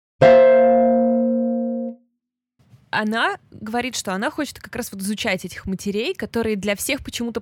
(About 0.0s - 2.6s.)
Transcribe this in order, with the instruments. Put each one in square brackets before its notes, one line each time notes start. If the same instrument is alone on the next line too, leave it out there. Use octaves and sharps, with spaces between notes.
[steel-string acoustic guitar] A#3 C5 E5 F5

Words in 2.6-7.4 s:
она говорит, что она хочет как раз вот изучать этих матерей, которые для всех почему-то